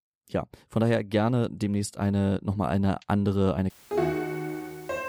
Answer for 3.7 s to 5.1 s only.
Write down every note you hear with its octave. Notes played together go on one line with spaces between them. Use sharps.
G#4
D#2 D#3 F#4
C5